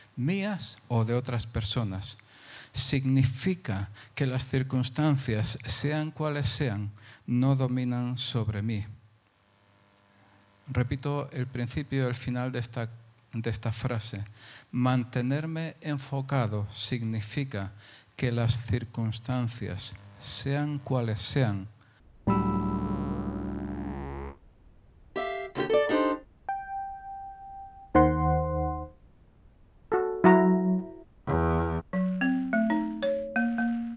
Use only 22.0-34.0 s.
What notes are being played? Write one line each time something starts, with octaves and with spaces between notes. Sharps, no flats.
C#2 A2 F#3 G3 D4 B5 E6
G4 E5 F5
D#2 D3 F4 G4
A4 D5
D4 D#4 G4 B4 C5
G5
D#2 D#3 C5 F#5 C6
F#4 A4
F#3 E4 F#4 A#5
E2
F#3
C4
A3
D#4
C#5
A#3
A#3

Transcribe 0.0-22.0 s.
mías o de otras personas. Significa que las circunstancias, sean cuales sean, no dominan sobre mí. Repito el principio y el final de esta, de esta frase. Mantenerme enfocado significa que las circunstancias, sean cuales sean,